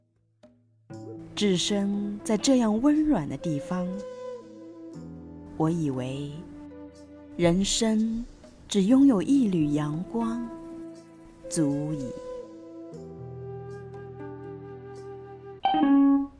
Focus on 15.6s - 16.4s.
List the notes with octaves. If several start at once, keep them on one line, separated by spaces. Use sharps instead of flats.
G5
D#4
C#4